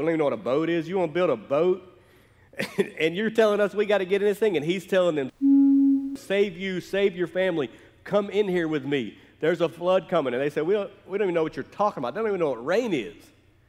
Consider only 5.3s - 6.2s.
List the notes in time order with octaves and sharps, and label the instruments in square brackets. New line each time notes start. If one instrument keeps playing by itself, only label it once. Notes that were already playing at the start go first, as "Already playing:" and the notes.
[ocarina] C#4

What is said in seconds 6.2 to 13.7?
save you, save your family, come in here with me. There's a flood coming. And they said, we don't, we don't even know what you're talking about. They don't even know what rain is.